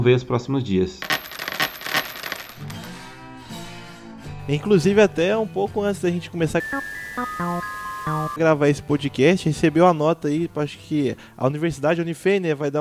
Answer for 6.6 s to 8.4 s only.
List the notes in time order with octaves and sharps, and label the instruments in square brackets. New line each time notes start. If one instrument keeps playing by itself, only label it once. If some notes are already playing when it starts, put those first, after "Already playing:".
Already playing: [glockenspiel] A6
[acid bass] C#4 [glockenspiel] G#6
[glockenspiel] B6
[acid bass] B3 [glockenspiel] D#6
[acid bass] F3 [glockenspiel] C6
[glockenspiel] G#6
C6
[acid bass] D#3 [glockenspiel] D6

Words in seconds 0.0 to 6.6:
ver os próximos dias. Inclusive, até um pouco antes da gente começar a